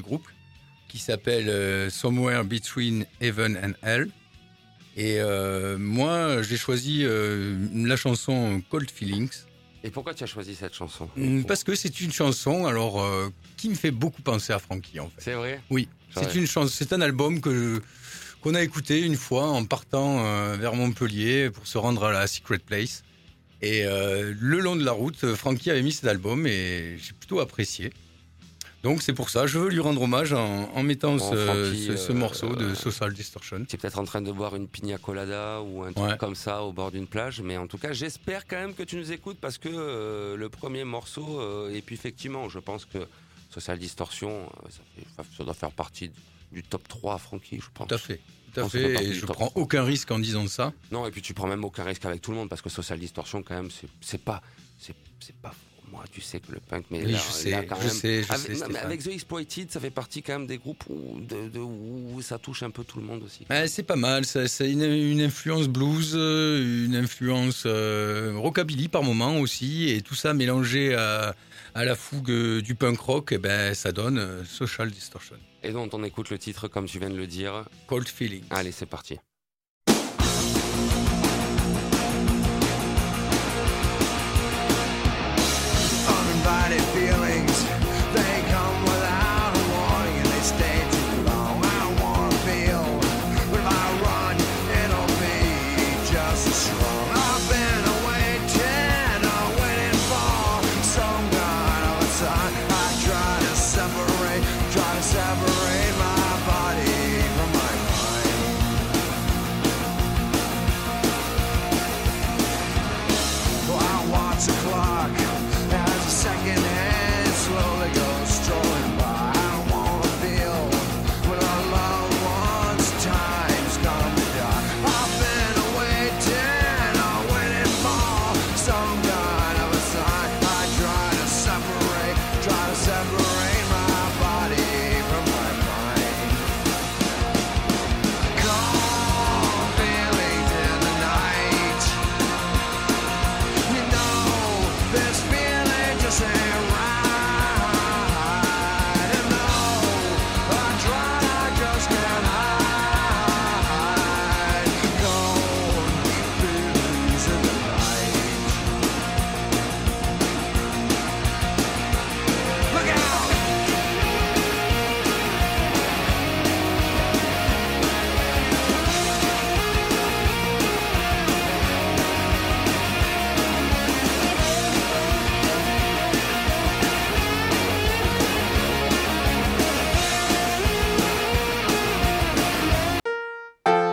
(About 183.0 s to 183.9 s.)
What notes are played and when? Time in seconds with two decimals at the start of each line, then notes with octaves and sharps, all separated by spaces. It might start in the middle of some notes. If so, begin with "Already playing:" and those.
183.05 A#4
183.66 F3 A4 G5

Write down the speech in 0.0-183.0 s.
groupe, qui s'appelle Somewhere Between Heaven and Hell. Et moi, j'ai choisi la chanson Cold Feelings. Et pourquoi tu as choisi cette chanson? Parce que c'est une chanson, alors qui me fait beaucoup penser à Frankie en fait. C'est vrai? Oui. C'est une chanson, c'est un album que qu'on a écouté une fois en partant euh, vers Montpellier pour se rendre à la Secret Place. Et euh, le long de la route, Frankie avait mis cet album et j'ai plutôt apprécié. Donc c'est pour ça, je veux lui rendre hommage en, en mettant Bon, ce, Frankie, ce- ce euh, morceau de euh, Social Distortion. Tu es peut-être en train de boire une pina colada ou un truc Ouais. comme ça au bord d'une plage, mais en tout cas, j'espère quand même que tu nous écoutes parce que euh, le premier morceau, euh, et puis effectivement, je pense que Social Distortion, euh, ça, fait- ça doit faire partie du top 3 Francky, je pense. Tout à fait, tout à fait Et je prends aucun risque en disant ça. Non, et puis tu prends même aucun risque avec tout le monde parce que Social Distortion, quand même, c'est pas, c'est pas pour moi. Tu sais que le punk, mais Oui, là, je sais, là, quand je même, sais, je avec, sais, non, mais Stéphane. avec The Exploited, ça fait partie quand même des groupes où, de, de- où ça touche un peu tout le monde aussi. C'est pas mal, c'est une, une influence blues, euh, une influence euh, rockabilly par moment aussi, et tout ça mélangé à, à la fougue euh, du punk rock, et ben ça donne euh, Social Distortion. Et donc, on écoute le titre comme tu viens de le dire. Cold Feeling. Allez, c'est parti.